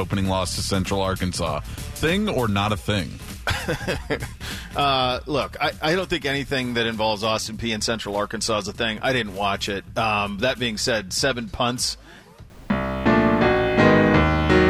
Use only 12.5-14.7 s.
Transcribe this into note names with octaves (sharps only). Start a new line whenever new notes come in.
C2
A#2 F3 A3 D4
A1 F#4
G#2 D#3 G#3 B3
D#2
D#3 F#3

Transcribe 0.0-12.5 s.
opening loss to Central Arkansas. Thing or not a thing? Uh, look, I, I don't think anything that involves Austin Peay and Central Arkansas is a thing. I didn't watch it. Um, that being said, seven punts